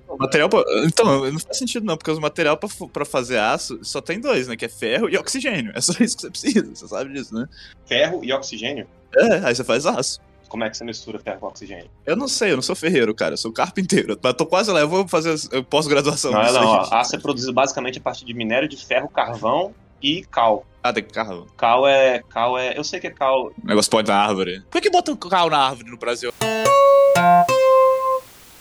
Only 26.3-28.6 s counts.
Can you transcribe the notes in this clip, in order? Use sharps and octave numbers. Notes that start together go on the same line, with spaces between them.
A3
C#5
F3
C5